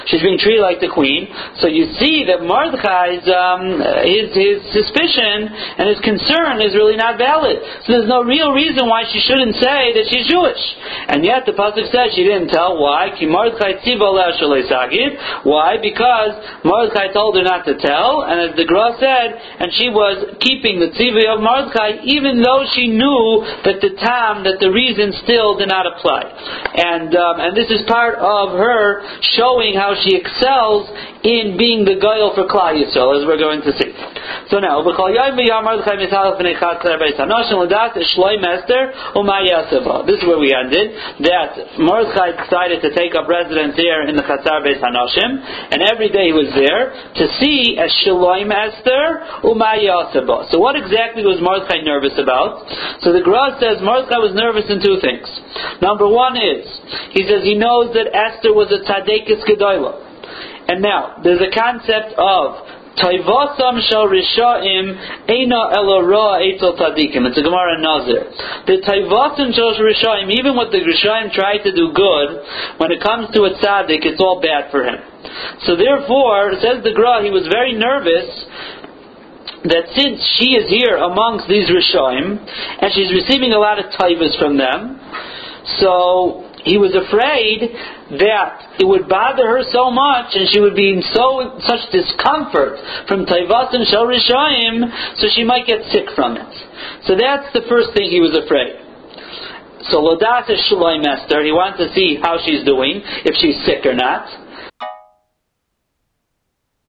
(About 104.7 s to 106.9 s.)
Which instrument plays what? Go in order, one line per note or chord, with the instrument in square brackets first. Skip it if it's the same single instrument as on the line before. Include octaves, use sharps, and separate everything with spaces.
[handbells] D#5 F#5 G#5 B5 D6 D#6